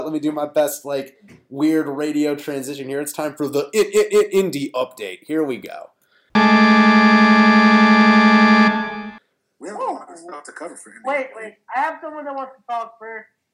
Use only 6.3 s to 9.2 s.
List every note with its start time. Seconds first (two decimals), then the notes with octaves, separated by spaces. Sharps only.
6.35 G#3 A3 D6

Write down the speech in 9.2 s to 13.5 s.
We have a lot of stuff to cover for indie. Wait, wait. I have someone that wants to talk first.